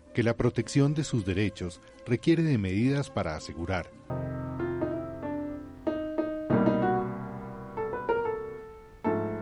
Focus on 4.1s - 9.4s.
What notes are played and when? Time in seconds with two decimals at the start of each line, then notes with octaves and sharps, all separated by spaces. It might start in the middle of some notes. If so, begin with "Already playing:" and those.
Already playing: F2 C3 D#3 D#4
4.59 F4
4.81 D#4
4.91 E4
5.23 D4
5.87 D#4
6.18 D#4
6.50 C2 B2 G3 A#3 D#4
6.66 D#4
6.82 F#4
7.77 A4
7.93 B4
8.09 A#4
8.25 A4
9.04 G#2 F3 A3 A4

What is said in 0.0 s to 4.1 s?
que la protección de sus derechos requiere de medidas para asegurar